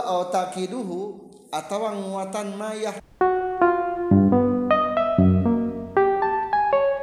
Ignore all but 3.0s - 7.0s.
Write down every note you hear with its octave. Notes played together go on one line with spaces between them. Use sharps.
F#4
F4
G2
B3
D#5
E5
F#2
A#3
G4
A5
G#5
C#5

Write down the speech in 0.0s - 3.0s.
autakiduhu atau nguatan mayah